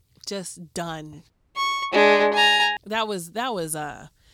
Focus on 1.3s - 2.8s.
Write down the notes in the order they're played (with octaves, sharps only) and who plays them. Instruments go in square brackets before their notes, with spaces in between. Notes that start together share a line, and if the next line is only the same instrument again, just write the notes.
[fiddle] C#6
G#3 D4
G#5 A#5